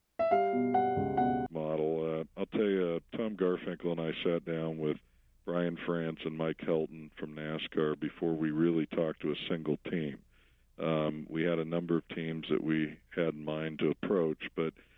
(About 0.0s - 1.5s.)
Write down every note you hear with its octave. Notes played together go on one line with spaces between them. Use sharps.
E5
G3 F5
B2
G3 F#5
C#2
B2 F#5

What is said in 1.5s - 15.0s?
model. Uh, I'll tell you, uh, Tom Garfinkel and I sat down with Brian France and Mike Helton from NASCAR before we really talked to a single team. Um, we had a number of teams that we had in mind to approach, but